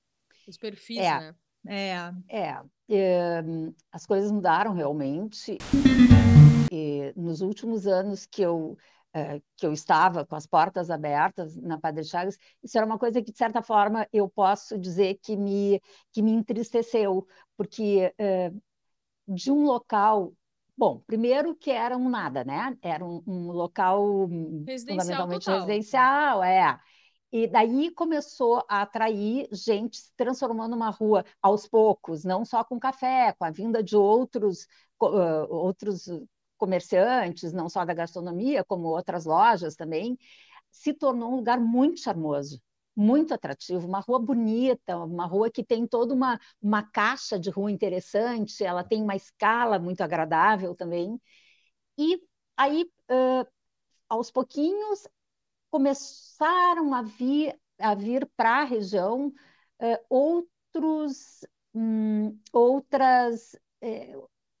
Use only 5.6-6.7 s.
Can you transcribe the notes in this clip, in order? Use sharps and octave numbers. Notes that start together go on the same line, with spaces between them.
C#4
C4
B3
F#2 A#3
D3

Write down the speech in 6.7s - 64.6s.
E nos últimos anos que eu, é, que eu estava com as portas abertas na Padre Chagas, isso era uma coisa que, de certa forma, eu posso dizer que me, que me entristeceu, porque é, de um local. Bom, primeiro que era um nada, né? Era um, um local Residencial fundamentalmente total. residencial, é. E daí começou a atrair gente se transformando uma rua aos poucos, não só com café, com a vinda de outros, ah, outros comerciantes, não só da gastronomia, como outras lojas também, se tornou um lugar muito charmoso, muito atrativo, uma rua bonita, uma rua que tem toda uma, uma caixa de rua interessante, ela tem uma escala muito agradável também. E aí, ah, aos pouquinhos, começaram a vir, a vir para a região eh, outros, hum, outras, eh,